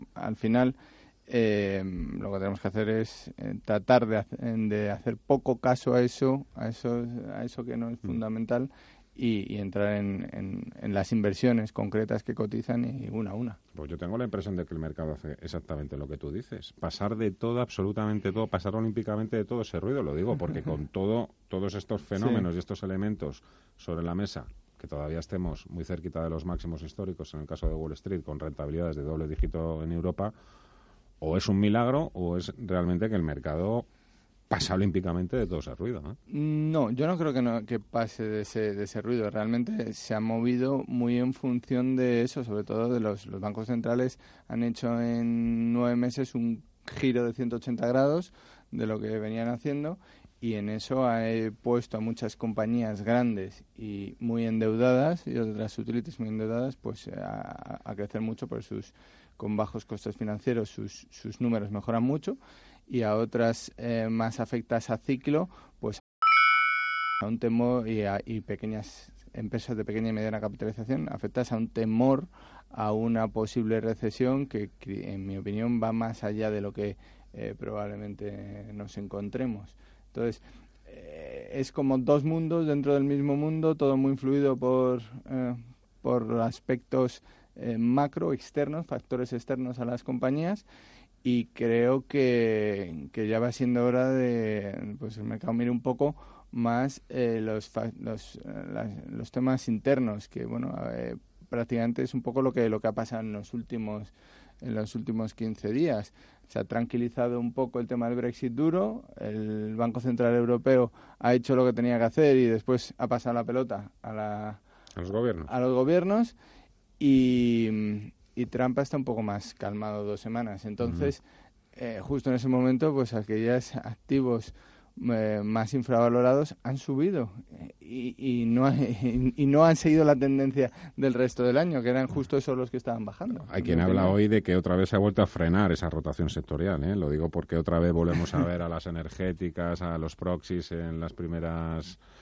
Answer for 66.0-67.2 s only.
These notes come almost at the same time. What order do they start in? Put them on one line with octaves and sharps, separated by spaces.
E6 D7 C#7 F#6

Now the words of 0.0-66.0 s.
Al final, eh, lo que tenemos que hacer es eh, tratar de, de, hacer poco caso a eso, a eso, a eso que no es mm. fundamental y, entrar en, en, las inversiones concretas que cotizan y una a una. Pues yo tengo la impresión de que el mercado hace exactamente lo que tú dices. Pasar de todo, absolutamente todo, pasar olímpicamente de todo ese ruido, lo digo, porque con todo, todos estos fenómenos y estos elementos sobre la mesa, que todavía estemos muy cerquita de los máximos históricos, en el caso de Wall Street, con rentabilidades de doble dígito en Europa, o es un milagro o es realmente que el mercado pasa olímpicamente de todo ese ruido. ¿no? no, yo no creo que, no, que pase de ese, de ese ruido. Realmente se ha movido muy en función de eso, sobre todo de los, los bancos centrales han hecho en nueve meses un giro de 180 grados de lo que venían haciendo y en eso ha puesto a muchas compañías grandes y muy endeudadas y otras utilities muy endeudadas pues a, a crecer mucho por sus con bajos costes financieros sus, sus números mejoran mucho y a otras eh, más afectas a ciclo, pues